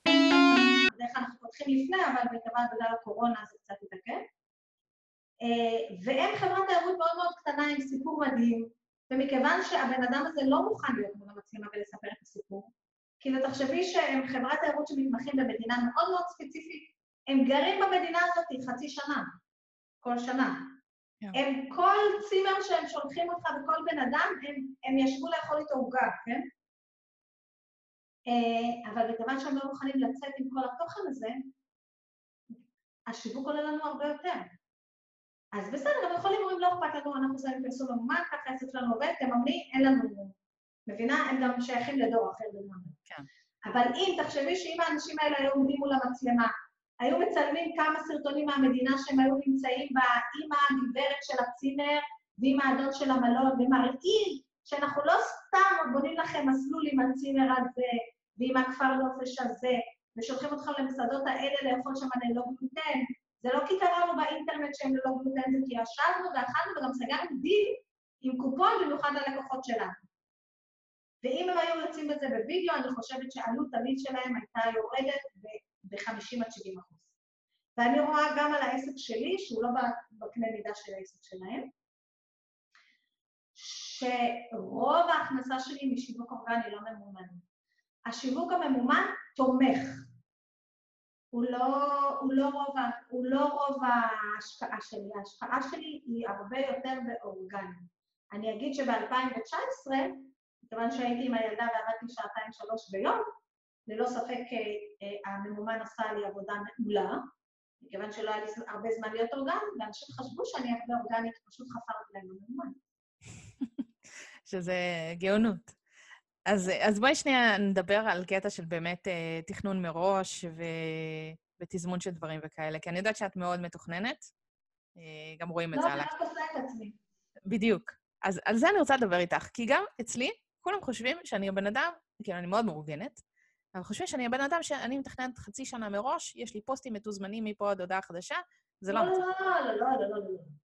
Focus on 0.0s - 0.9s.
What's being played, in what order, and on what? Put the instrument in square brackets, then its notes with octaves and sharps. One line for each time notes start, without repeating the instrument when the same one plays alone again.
[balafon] C#4 D#4 [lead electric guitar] E4
[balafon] C#4 [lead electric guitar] F4
[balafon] B3
[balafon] C4 [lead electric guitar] F#4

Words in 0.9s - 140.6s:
בדרך כלל אנחנו פותחים לפני, אבל מכיוון בגלל הקורונה זה קצת התעכב. אה, והם חברת תיירות מאוד מאוד קטנה עם סיפור מדהים, ומכיוון שהבן אדם הזה לא מוכן להיות מול המצלמה ולספר את הסיפור, כאילו תחשבי שהם חברת תיירות שמתמחים במדינה מאוד מאוד ספציפית, הם גרים במדינה הזאת חצי שנה, כל שנה. Yeah. כן. הם, כל צימר שהם שולחים אותך וכל בן אדם, הם, הם ישבו לאכול איתו עוגה, כן? אה, אבל מכיוון שהם לא מוכנים לצאת עם כל התוכן הזה, השיווק עולה לנו הרבה יותר. אז בסדר, הם יכולים, אומרים, לא אכפת לנו, אנחנו שמים פרסום ממומן, ככה העסק שלנו עובד, תממני, אין לנו... מבינה? הם גם שייכים לדור אחר לגמרי. כן. אבל אם, תחשבי שאם האנשים האלה היו עומדים מול המצלמה, היו מצלמים כמה סרטונים מהמדינה שהם היו נמצאים בה עם הגברת של הצימר ועם האדון של המלון, ומראים שאנחנו לא סתם בונים לכם מסלול עם הצימר הזה ועם הכפר נופש הזה, ושולחים אתכם למסעדות האלה לאכול שם ללא גלוטן. זה לא כי קראנו באינטרנט שהם ללא גלוטן, זה כי ישבנו ואכלנו וגם סגרנו דיל עם קופון במיוחד ללקוחות שלנו. ואם הם היו יוצאים בזה בווידאו, אני חושבת שעלות הליד שלהם הייתה יורדת ב-50 עד 70 אחוז. ואני רואה גם על העסק שלי, שהוא לא בקנה מידה של העסק שלהם, שרוב ההכנסה שלי משיווק אורגני לא ממומן. השיווק הממומן תומך. הוא לא, הוא, לא רוב, הוא לא רוב ההשקעה שלי, ההשקעה שלי היא הרבה יותר באורגני. אני אגיד שב-2019, מכיוון שהייתי עם הילדה ועבדתי שעתיים-שלוש ביום, ללא ספק אה, אה, הממומן עשה לי עבודה מעולה, מכיוון שלא היה לי הרבה זמן להיות אורגני, ואנשים חשבו שאני אעבוד אורגנית, פשוט חפרתי להם בממומן. שזה גאונות. אז, אז בואי שנייה נדבר על קטע של באמת אה, תכנון מראש ו... ותזמון של דברים וכאלה, כי אני יודעת שאת מאוד מתוכננת, אה, גם רואים את לא, זה עליך. לא, אני רק עושה את עצמי. בדיוק. אז על זה אני רוצה לדבר איתך, כי גם אצלי, כולם חושבים שאני הבן אדם, כאילו, אני מאוד מאורגנת, אבל חושבים שאני הבן אדם שאני מתכננת חצי שנה מראש, יש לי פוסטים מתוזמנים מפה עד הודעה חדשה, זה לא מצב. לא, לא, לא, לא, לא, לא.